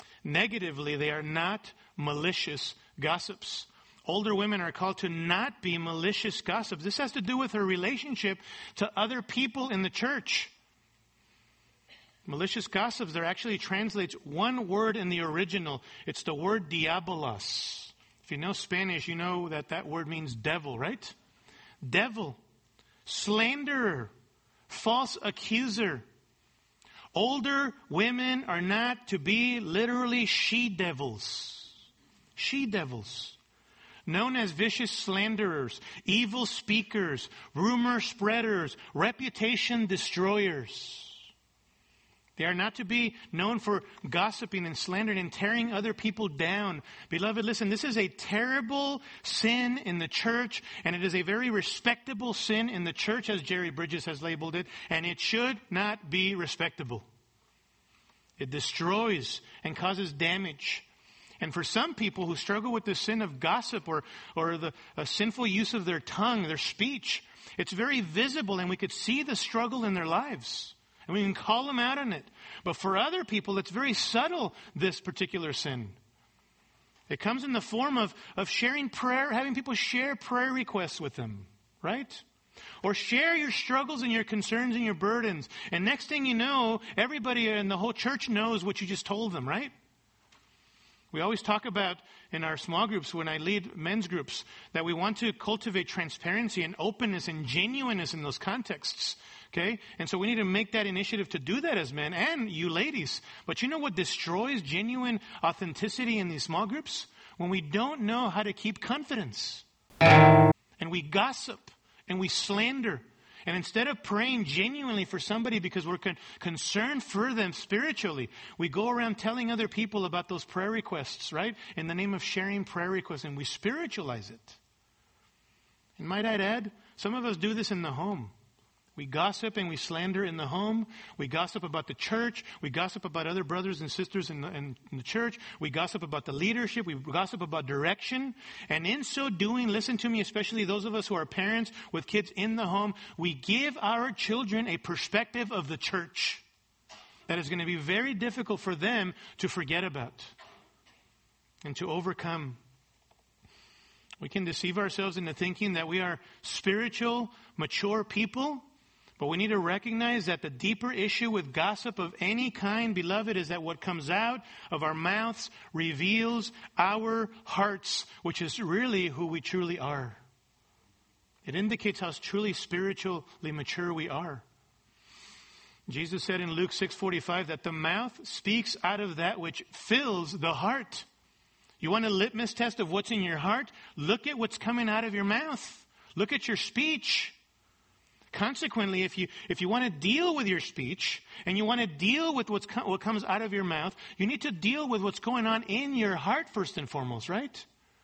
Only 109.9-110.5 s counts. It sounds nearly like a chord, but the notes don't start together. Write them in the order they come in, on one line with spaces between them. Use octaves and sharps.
E3 A2 D#3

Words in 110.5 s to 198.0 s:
and we gossip and we slander and instead of praying genuinely for somebody because we're con- concerned for them spiritually, we go around telling other people about those prayer requests, right? In the name of sharing prayer requests, and we spiritualize it. And might I add, some of us do this in the home. We gossip and we slander in the home. We gossip about the church. We gossip about other brothers and sisters in the, in the, church. We gossip about the leadership. We gossip about direction. And in so doing, listen to me, especially those of us who are parents with kids in the home, we give our children a perspective of the church that is going to be very difficult for them to forget about and to overcome. We can deceive ourselves into thinking that we are spiritual, mature people but we need to recognize that the deeper issue with gossip of any kind, beloved, is that what comes out of our mouths reveals our hearts, which is really who we truly are. It indicates how truly spiritually mature we are. Jesus said in Luke 6:45 that the mouth speaks out of that which fills the heart. You want a litmus test of what's in your heart? Look at what's coming out of your mouth. Look at your speech. Consequently, if you, if you want to deal with your speech and you want to deal with what's what comes out of your mouth, you need to deal with what's going on in your heart first and foremost, right?